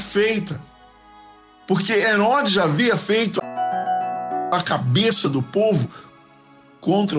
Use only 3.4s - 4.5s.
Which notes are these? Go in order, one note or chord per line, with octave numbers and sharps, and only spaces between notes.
B2 E5
E4 F#5
F#3 G5
F#3 F#5
B2 E5
B2
D4 F#4